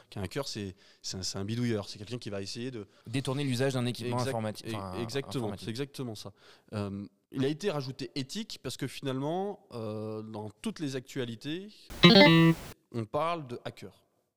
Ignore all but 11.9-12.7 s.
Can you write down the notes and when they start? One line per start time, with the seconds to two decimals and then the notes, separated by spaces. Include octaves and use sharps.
12.04 F3
12.10 A#3
12.15 G3
12.21 D4
12.26 E3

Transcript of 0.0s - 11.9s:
hacker, c'est un, bidouilleur. C'est quelqu'un qui va essayer de... Détourner l'usage d'un équipement informatique. exactement, c'est exactement ça. Euh, il a été rajouté éthique parce que finalement, dans toutes les actualités,